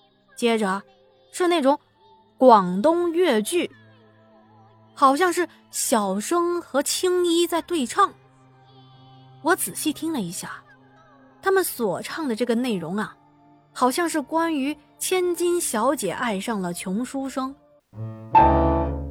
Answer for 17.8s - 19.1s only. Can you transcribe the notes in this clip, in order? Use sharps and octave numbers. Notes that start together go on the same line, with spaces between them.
A2
D2 C#3 E3 D#5 G5 A5